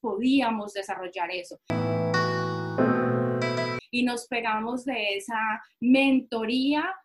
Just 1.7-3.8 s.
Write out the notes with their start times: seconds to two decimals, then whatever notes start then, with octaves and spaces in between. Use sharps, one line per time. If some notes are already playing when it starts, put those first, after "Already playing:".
Already playing: A2 E3 B3 D#4 E4
2.14 F#4
2.78 B2 A3 C4
3.42 E4
3.57 E4